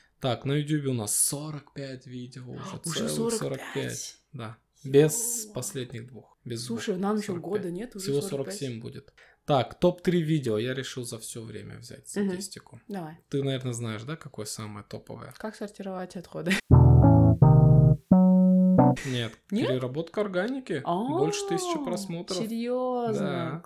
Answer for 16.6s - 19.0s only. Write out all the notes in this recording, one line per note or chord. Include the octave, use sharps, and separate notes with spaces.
E1 E2 B2 D3
E2 A2 E3 C#4
A#1 C3 D#3
F#3
C3 F#3 B3 D4